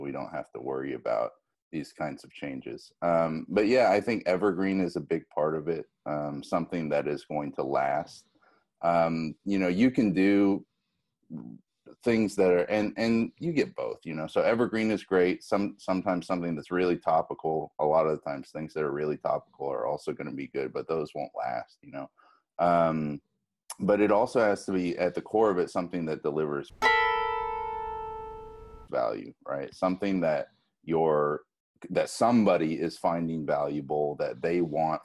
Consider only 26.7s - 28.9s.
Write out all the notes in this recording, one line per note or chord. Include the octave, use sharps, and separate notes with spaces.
A4 A#4 B5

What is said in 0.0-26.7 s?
we don't have to worry about these kinds of changes. Um, but yeah, I think evergreen is a big part of it, um, something that is going to last. Um, you know, you can do things that are and and you get both you know so evergreen is great some sometimes something that's really topical a lot of the times things that are really topical are also going to be good but those won't last you know Um, but it also has to be at the core of it something that delivers